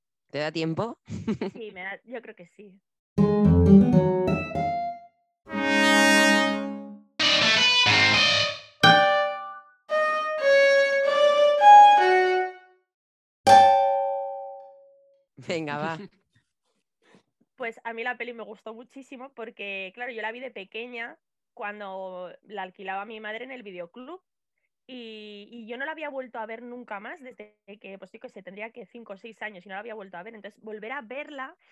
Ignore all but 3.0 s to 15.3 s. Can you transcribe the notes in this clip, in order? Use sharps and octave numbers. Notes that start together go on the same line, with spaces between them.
G#3
F2
G3
B3
F#3
E5
F5
G#3 C#4 D#4
D#4 D5
A3
B4
G#2 C4
D5 D#5
D5 G5 D6 F#6
D#5
C#5
D5
G#5
F#4
C#5 G5 A5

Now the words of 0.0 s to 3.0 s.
¿Te da tiempo? Sí, me da, yo creo que sí.